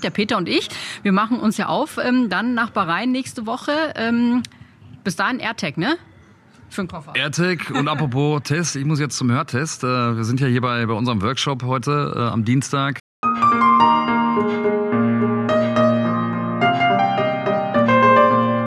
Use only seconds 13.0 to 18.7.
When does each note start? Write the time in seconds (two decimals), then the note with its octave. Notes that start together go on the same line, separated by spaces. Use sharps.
13.23 A#3 D#6
13.42 D6
13.52 A#3
13.61 C6
13.79 D#3 A#5
14.08 A#3
14.36 G#3
14.64 G#3
14.92 A#2
15.21 G#3
15.48 A#2 D#5
15.76 A#2 D#5
16.05 F3
16.33 F3
16.61 C3 F5
16.80 F5
16.90 G3
16.99 G5
17.18 C3 D#5
17.46 G3 D#5
17.74 A#2 D5
17.88 C5
18.02 G#3 C5
18.16 D5
18.31 A#2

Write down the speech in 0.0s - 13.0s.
Der Peter und ich, wir machen uns ja auf, ähm, dann nach Bahrain nächste Woche. Ähm, bis dahin AirTag, ne? Für den Koffer. AirTag und apropos Test, ich muss jetzt zum Hörtest. Äh, Wir sind ja hier bei, bei unserem Workshop heute äh, am Dienstag.